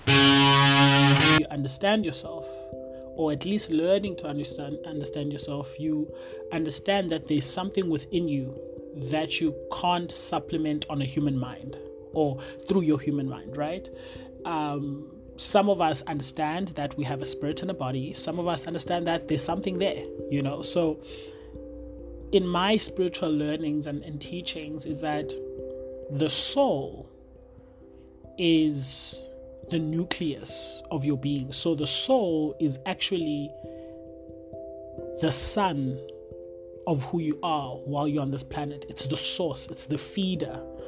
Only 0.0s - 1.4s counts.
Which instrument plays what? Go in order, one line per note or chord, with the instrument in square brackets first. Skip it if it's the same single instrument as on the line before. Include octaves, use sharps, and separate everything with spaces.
[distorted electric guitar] C#3
D#3